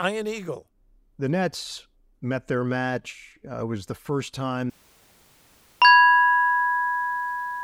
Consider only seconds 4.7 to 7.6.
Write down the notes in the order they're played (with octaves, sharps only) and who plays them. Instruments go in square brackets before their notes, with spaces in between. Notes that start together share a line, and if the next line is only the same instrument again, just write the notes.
[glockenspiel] B5 G#6